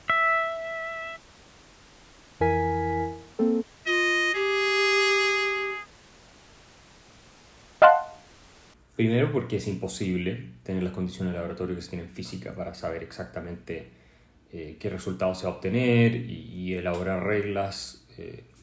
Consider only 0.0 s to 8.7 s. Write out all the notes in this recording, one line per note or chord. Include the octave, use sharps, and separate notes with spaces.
E5
F2 E3 E4 A#4 G#5 B6
A#3 C4 A4
F4 D#5
G4 G#4
D#5 F5 F#5 A5 C6 F#6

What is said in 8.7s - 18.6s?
Primero porque es imposible tener las condiciones de laboratorio que se tienen en física para saber exactamente eh, qué resultados se va a obtener y, elaborar reglas eh,